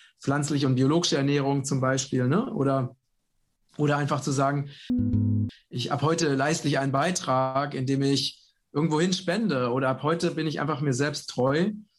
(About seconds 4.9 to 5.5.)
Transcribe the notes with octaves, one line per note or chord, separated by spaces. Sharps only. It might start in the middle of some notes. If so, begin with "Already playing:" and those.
Already playing: B3
G#2
G#2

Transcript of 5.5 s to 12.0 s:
ich ab heute leiste ich einen Beitrag, indem ich irgendwohin spende oder ab heute bin ich einfach mir selbst treu